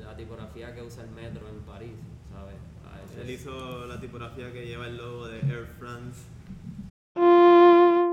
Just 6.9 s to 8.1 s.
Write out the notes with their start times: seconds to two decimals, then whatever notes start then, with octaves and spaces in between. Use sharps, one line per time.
7.19 F4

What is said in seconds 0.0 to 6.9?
la tipografía que usa el metro en París, ¿sabes? Él hizo la tipografía que lleva el logo de Air France. o